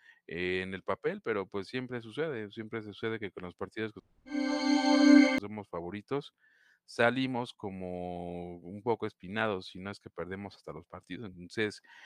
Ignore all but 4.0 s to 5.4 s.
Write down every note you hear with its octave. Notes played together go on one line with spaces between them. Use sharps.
C4 D4 G6 C7 C#7